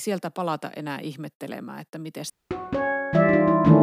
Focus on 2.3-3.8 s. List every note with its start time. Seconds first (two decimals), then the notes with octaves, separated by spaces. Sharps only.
2.51 F#4
2.73 C#4 C#5
3.13 E3 G3 F4 D5 E5
3.29 D#4 F4
3.48 E4
3.65 D#3 E3 A3 A#3 C#4 D4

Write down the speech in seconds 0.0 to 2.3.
sieltä palata enää ihmettelemään, että miten